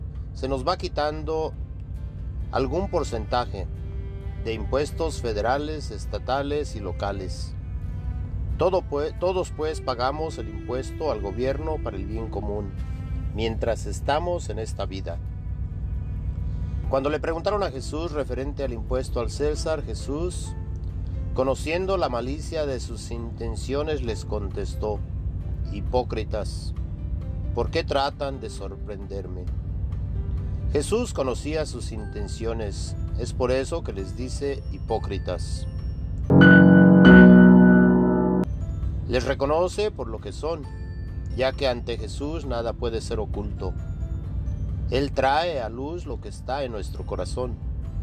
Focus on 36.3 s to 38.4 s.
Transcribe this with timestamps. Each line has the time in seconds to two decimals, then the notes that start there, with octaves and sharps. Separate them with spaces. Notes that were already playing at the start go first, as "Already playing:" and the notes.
Already playing: F#1 F#2 C#3 E3
36.41 F#6
37.05 B1 B2 F#6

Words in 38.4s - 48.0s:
Les reconoce por lo que son, ya que ante Jesús nada puede ser oculto. Él trae a luz lo que está en nuestro corazón.